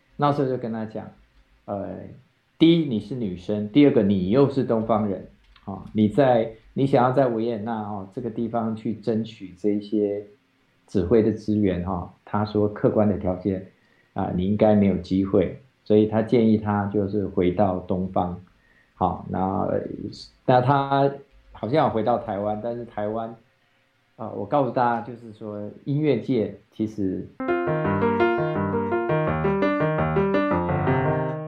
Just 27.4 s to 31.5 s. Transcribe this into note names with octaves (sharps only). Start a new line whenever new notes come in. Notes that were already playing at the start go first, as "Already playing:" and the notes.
Already playing: C4
F4
D#3
G2
A#3
F4
D#3
G2
A#3
F4
D#3
D#2
G3
D4
D#3
D#2
G3
D4
F2
G1
C3
D#3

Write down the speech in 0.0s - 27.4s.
那时候就跟他讲，呃，第一你是女生，第二个你又是东方人。啊，你在你想要在维也纳哦这个地方去争取这些指挥的资源哈，他说客观的条件啊，你应该没有机会，所以他建议他就是回到东方，好，那那他好像要回到台湾，但是台湾啊，我告诉大家就是说音乐界其实